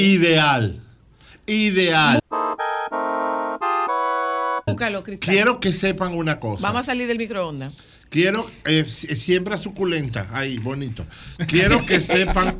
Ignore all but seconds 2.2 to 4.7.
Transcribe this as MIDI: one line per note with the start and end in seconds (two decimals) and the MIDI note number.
2.32 2.53 58
2.32 2.53 63
2.32 2.53 64
2.32 2.53 68
2.32 2.53 69
2.32 2.53 72
2.59 2.87 69
2.59 2.87 70
2.59 2.87 75
2.59 2.87 79
2.59 2.87 80
2.91 3.55 57
2.91 3.55 60
2.91 3.55 63
2.91 3.55 70
3.61 3.86 65
3.61 3.86 67
3.61 3.86 68
3.61 3.86 81
3.61 3.86 84
3.61 3.86 87
3.88 4.58 64
3.88 4.58 71
3.88 4.58 73
3.88 4.58 78